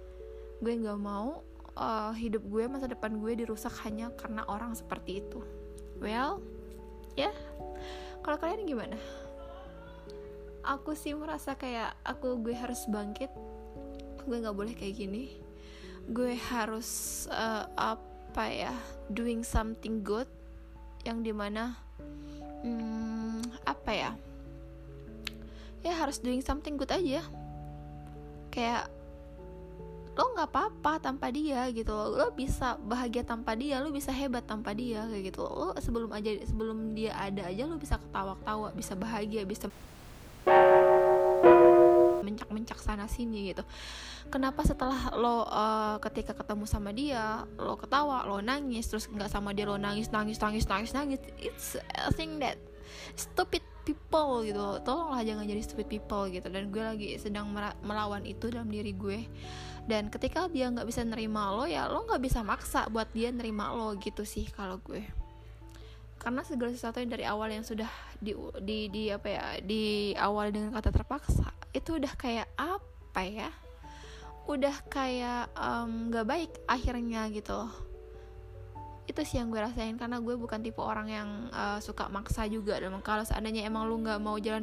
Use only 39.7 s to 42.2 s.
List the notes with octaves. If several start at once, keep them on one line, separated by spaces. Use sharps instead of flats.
F#4 C#5 D#5 G5 A5 A#5
F4 B4 D#5